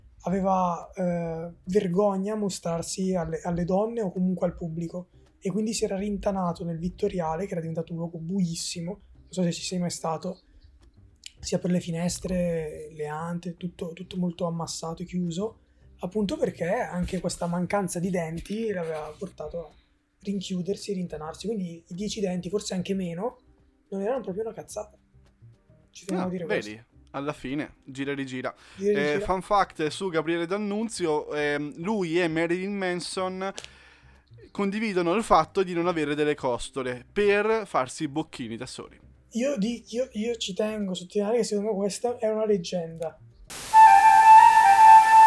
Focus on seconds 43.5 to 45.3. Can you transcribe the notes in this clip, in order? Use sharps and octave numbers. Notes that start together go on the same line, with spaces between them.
A5
G5
A5
A5
A5
A#5
A5
G5
A5
A5